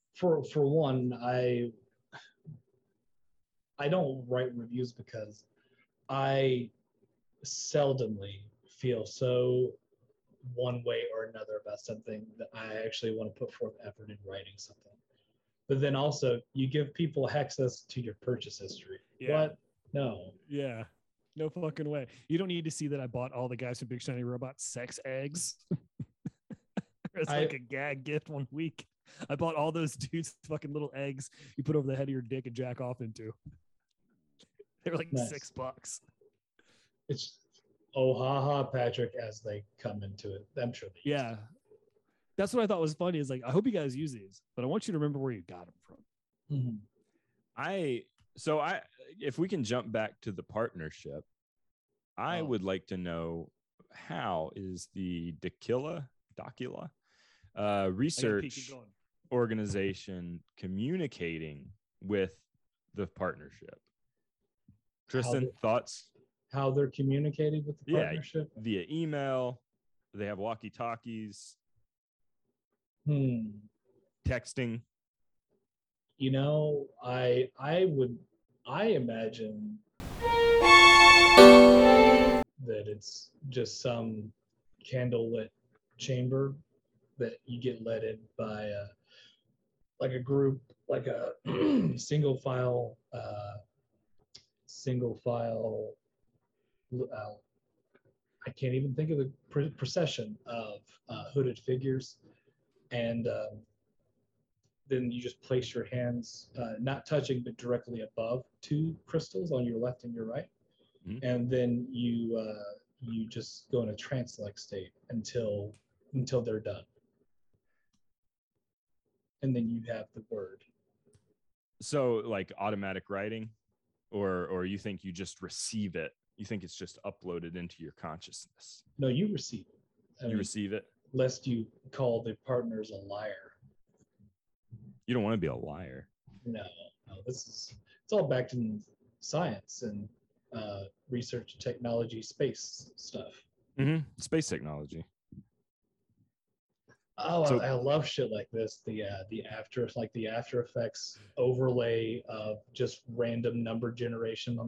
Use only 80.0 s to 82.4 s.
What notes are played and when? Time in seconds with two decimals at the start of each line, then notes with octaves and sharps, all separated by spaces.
80.23 A#4
80.63 F4 A5 C#6
81.37 G3 B3 G4
81.73 C4 A4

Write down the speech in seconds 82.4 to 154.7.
that it's just some candlelit chamber that you get let in by a like a group, like a single file, uh, single file. Uh, I can't even think of the pr- procession of uh, hooded figures, and um, then you just place your hands, uh, not touching, but directly above two crystals on your left and your right, Mhm. and then you uh, you just go in a trance-like state until until they're done, and then you have the word. So like automatic writing, or or you think you just receive it? You think it's just uploaded into your consciousness? No, you receive it. I You mean, receive it. lest you call the partners a liar. You don't want to be a liar. No, no, this is it's all backed in science and uh, research, technology, space stuff. Mm-hmm. Space technology. Oh, So- I, I love shit like this. The uh, the after like the After Effects overlay of just random number generation on